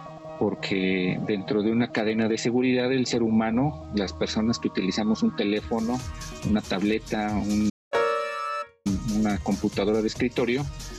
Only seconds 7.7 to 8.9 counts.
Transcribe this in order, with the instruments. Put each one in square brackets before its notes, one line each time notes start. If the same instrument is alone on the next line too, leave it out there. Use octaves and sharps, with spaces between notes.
[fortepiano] A#4 C#5 [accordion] D5 E6